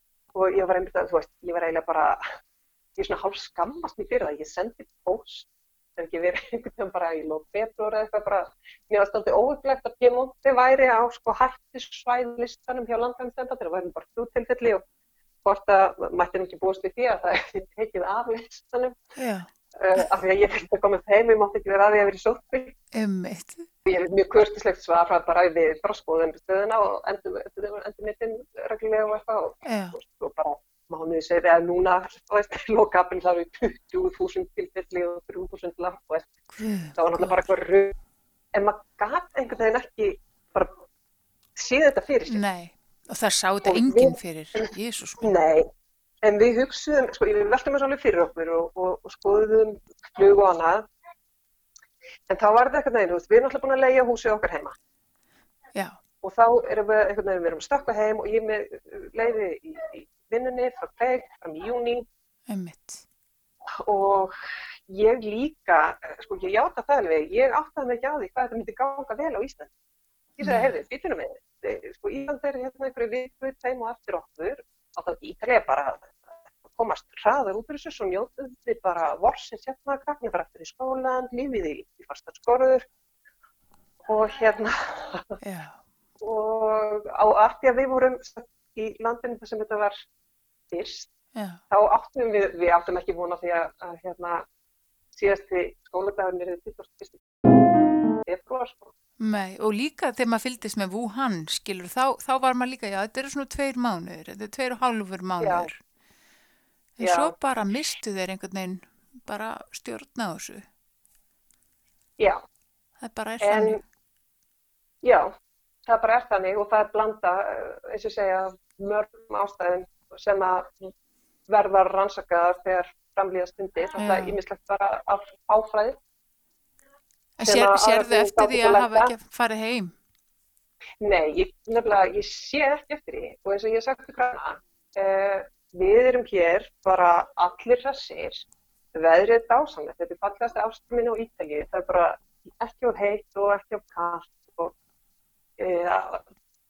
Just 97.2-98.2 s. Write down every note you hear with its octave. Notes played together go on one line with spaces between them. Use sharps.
B2 G#3 C4 E4 F4 G#4
D#4
A3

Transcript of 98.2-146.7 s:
februar sko. Nei, og líka þegar maður fylgdist með Wuhan, skilur, þá, þá var maður líka, já, þetta eru svona tveir mánuður, þetta er tveir og hálfur mánuður. En Já. svo bara mistu þeir einhvern veginn bara stjórna þessu. Já, Það bara er en þannig. já, það bara er þannig og það er blanda, eh, eins og segja, mörgum ástæðum sem að verða rannsakaðar þegar framlýða stundir. Já. Það er ímislegt bara áfræði. Sér, sérðu eftir því að hafa það. ekki farið heim? Nei, ég, nefnilega, ég sé eftir því og eins og ég ykkur hana, uh, við erum hér bara allir hressir, veðrið er dásamlegt, þetta er fallegast ástum minn á Ítalíu, það er bara ekki of heitt og ekki of kallt og uh,